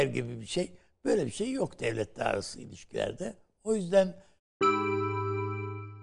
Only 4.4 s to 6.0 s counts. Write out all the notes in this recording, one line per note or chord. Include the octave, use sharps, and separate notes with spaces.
G#2 G4 B5 E6 D7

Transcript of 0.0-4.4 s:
gibi bir şey. Böyle bir şey yok devletler arası ilişkilerde. O yüzden